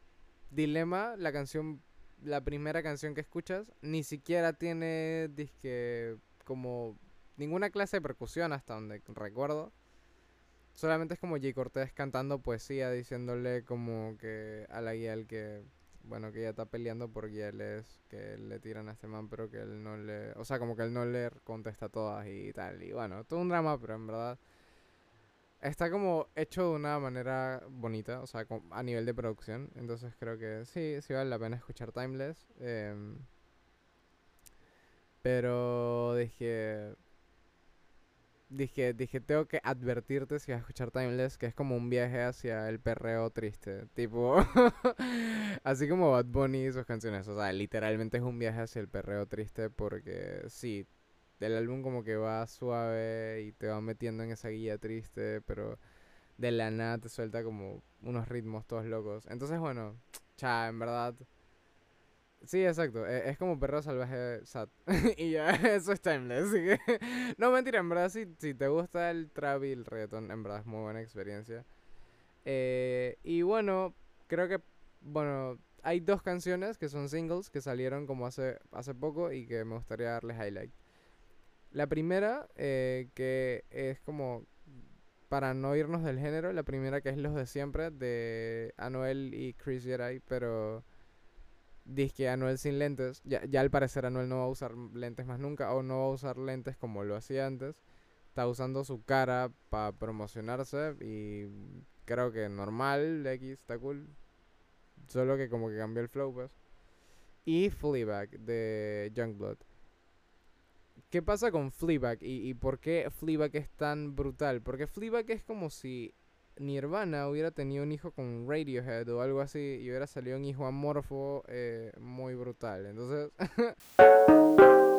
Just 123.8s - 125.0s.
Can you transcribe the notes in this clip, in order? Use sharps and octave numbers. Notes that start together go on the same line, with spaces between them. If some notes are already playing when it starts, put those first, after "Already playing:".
A4 C#5 F#5
D#4
G4 C5